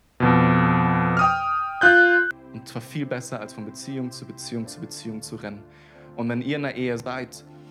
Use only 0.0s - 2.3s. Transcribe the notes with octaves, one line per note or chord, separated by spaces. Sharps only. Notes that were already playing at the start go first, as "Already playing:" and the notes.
F2 B2
G5 D#6 F6
F4 F#6 G6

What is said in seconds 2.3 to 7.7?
Und zwar viel besser, als von Beziehung zu Beziehung zu Beziehung zu rennen. Und wenn ihr in der Ehe seid